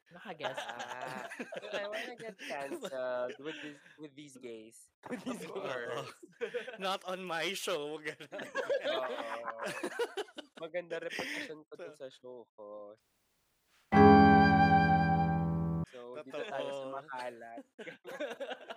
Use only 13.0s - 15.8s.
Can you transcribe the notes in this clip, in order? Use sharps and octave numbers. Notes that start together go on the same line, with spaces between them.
E2 G2 G#3 C#4 G#4 G5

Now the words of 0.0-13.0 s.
Nakaguess ka. Ah, I wanna get cancelled with this, with these gays. With these course. Not on my show. Ganun. Maganda reputation ko to sa show ko.